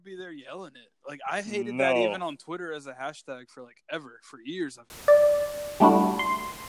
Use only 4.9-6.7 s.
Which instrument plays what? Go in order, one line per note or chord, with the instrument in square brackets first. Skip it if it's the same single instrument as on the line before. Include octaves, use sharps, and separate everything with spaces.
[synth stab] D5
G3 A3 D4 E4 F#4
C6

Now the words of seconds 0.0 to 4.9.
be there yelling it. Like I hated that even on Twitter as a hashtag for like ever for years. I've